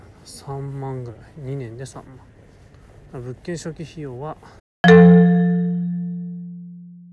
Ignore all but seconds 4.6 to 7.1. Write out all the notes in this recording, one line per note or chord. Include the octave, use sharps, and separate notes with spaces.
F3 A4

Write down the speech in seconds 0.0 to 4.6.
3万ぐらい。2年で3 万。物件初期費用は